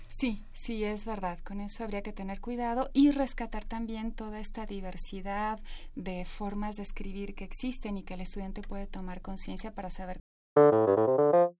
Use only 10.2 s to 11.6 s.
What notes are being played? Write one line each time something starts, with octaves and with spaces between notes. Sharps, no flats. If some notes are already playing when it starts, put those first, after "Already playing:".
D3
A2
G2
A2
C3
D3
F3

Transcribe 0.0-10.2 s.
Sí, sí, es verdad. Con eso habría que tener cuidado y rescatar también toda esta diversidad de formas de escribir que existen y que el estudiante puede tomar conciencia para saber